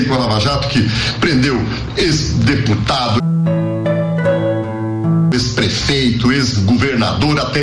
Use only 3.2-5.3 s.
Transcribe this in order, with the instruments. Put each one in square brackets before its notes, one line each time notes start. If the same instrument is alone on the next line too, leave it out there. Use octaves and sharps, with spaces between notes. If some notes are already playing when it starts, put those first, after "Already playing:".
Already playing: [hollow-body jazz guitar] E3
A2 C#5
E3 D5
B4
A2 C#5
A2
E3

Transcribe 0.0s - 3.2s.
com a Lava Jato que prendeu ex-deputado,